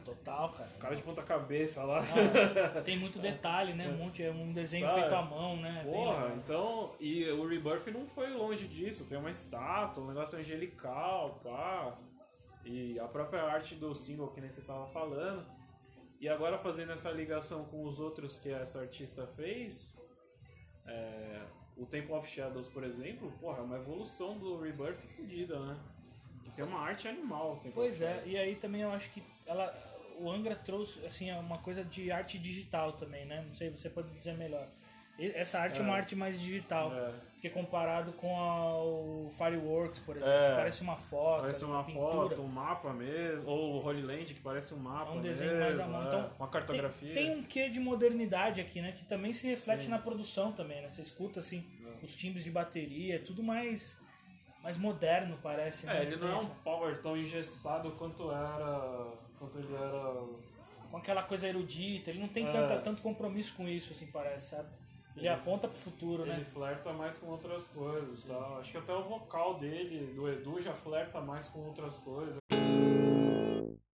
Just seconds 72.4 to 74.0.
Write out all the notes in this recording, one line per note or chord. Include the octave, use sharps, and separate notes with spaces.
A1 C#3 A3 G#4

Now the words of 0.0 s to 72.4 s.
Total, cara. Cara de ponta cabeça lá. Tem muito detalhe, né? Um monte, é um desenho Sabe? feito à mão, né? Porra, então. E o Rebirth não foi longe disso. Tem uma estátua, um negócio angelical, pá. E a própria arte do single que nem você tava falando. E agora fazendo essa ligação com os outros que essa artista fez. é, o Temple of Shadows, por exemplo, porra, é uma evolução do Rebirth fodida, né? Tem uma arte animal. Temple Pois é, e aí também eu acho que ela, o Angra trouxe assim uma coisa de arte digital também, né? Não sei, você pode dizer melhor. Essa arte é, uma É. arte mais digital, É. porque comparado com a- o Fireworks, por exemplo, É. que parece uma foto, Parece uma, uma pintura. foto, um mapa mesmo, ou o Holy Land que parece um mapa É um desenho mesmo, mais à mão. é, Então, uma cartografia. Tem, tem um quê de modernidade aqui, né? Que também se reflete na produção também, né? Você escuta assim É. os timbres de bateria, é tudo mais mais moderno parece. É, né? ele não é um power tão engessado quanto era. quanto ele era. com aquela coisa erudita, ele não tem É. tanta, tanto compromisso com isso, assim, parece, sabe? Ele aponta pro futuro, Ele né? flerta mais com outras coisas e tal. Acho que até o vocal dele, do Edu, já flerta mais com outras coisas, é